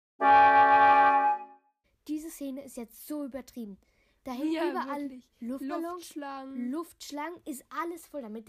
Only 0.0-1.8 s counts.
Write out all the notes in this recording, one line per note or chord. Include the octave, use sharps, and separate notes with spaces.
A3 C#4 F#4 G4 D5 G#5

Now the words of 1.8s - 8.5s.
Diese Szene ist jetzt so übertrieben. Da hängen Ja, überall wirklich. Luftballons, Luftschlangen. Luftschlangen, ist alles voll damit.